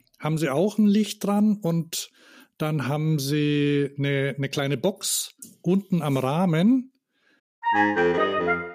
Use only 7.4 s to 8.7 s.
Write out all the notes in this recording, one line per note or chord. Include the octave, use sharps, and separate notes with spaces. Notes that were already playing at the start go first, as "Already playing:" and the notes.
A#5
G#2 G#5
F2 G5
F2
G2 D#5
D#5
F2
F5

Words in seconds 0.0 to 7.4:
haben sie auch ein Licht dran und dann haben sie eine, eine kleine Box unten am Rahmen,